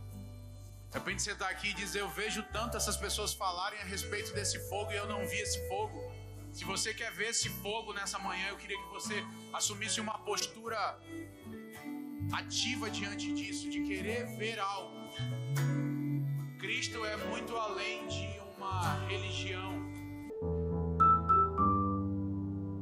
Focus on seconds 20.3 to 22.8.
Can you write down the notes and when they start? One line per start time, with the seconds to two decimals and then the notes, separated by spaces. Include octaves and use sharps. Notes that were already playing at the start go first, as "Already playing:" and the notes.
Already playing: A4
20.41 E2
20.71 E2
21.00 A2 E6
21.29 G4 E6
21.58 G2 D6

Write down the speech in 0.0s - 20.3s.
De repente você está aqui e diz: Eu vejo tanto essas pessoas falarem a respeito desse fogo e eu não vi esse fogo. Se você quer ver esse fogo nessa manhã, eu queria que você assumisse uma postura ativa diante disso, de querer ver algo. Cristo é muito além de uma religião.